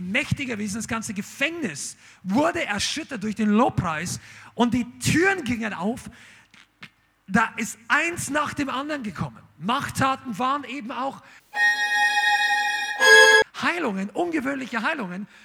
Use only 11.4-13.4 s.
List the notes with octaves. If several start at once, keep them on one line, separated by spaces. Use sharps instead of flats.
G#5 A#6
A4 C5 G#6